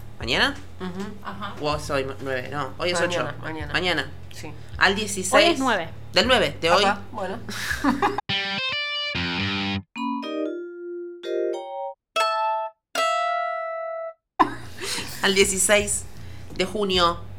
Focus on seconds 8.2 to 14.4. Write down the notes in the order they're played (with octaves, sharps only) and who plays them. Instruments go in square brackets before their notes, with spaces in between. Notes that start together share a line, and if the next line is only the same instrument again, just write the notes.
[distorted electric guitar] G3
C5
D5
F2
G2
[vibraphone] A#3 C#4 B5
D#4 G4 A#4 D5 D#5
F4
F4 G4 A#4 C5 D#5
C#5 G5 A#5
[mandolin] E5 A5
E5 F5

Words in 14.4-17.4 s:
al 16 de junio